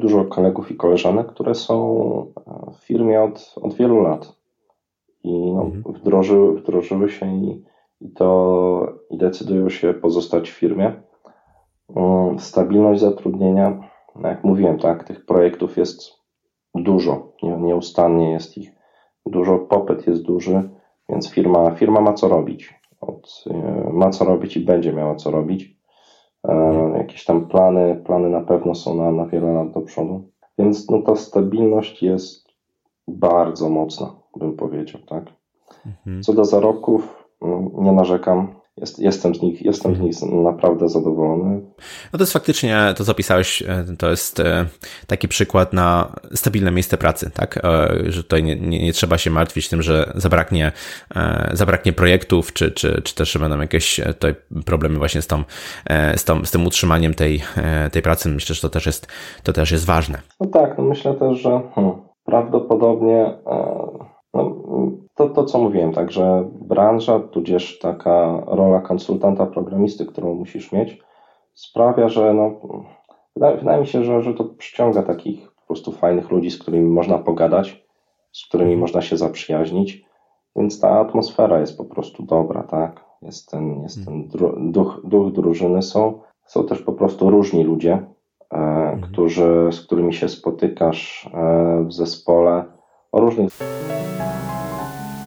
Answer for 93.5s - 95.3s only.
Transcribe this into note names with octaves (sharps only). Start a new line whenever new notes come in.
C3 A4 C#5
D#3
C#5 E5
F#3
C2 E5 G#5
C3
G#5 C6
D#3
C6
C#3 F#5 A5
G#3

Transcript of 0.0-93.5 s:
dużo kolegów i koleżanek, które są e, w firmie od, od wielu lat i no, mhm. wdrożyły, wdrożyły się i, i to i decydują się pozostać w firmie. Stabilność zatrudnienia jak mówiłem, tak, tych projektów jest dużo, nie, nieustannie jest ich dużo, popyt jest duży, więc firma, firma ma co robić. Od, e, ma co robić i będzie miała co robić. E, jakieś tam plany, plany na pewno są na, na wiele lat do przodu. Więc no, ta stabilność jest bardzo mocna, bym powiedział, tak. Mhm. Co do zarobków, no, nie narzekam. Jest, jestem, z nich, jestem z nich naprawdę zadowolony. No to jest faktycznie, to co opisałeś, e, to jest e, taki przykład na stabilne miejsce pracy, tak? E, że tutaj nie, nie, nie trzeba się martwić tym, że zabraknie, zabraknie projektów, czy, czy, czy też będą jakieś tutaj problemy właśnie z, tą, z, tą, z tym utrzymaniem tej, tej pracy. Myślę, że to też jest, to też jest ważne. No tak, no myślę też, że hmm, prawdopodobnie no, to, to, co mówiłem, także branża, tudzież taka rola konsultanta programisty, którą musisz mieć, sprawia, że no, wydaje, wydaje mi się, że, że to przyciąga takich po prostu fajnych ludzi, z którymi można pogadać, z którymi mhm. można się zaprzyjaźnić, więc ta atmosfera jest po prostu dobra, tak? Jest ten, jest ten mhm. duch, duch drużyny, są, są też po prostu różni ludzie, e, mhm. którzy, z którymi się spotykasz e, w zespole o różnych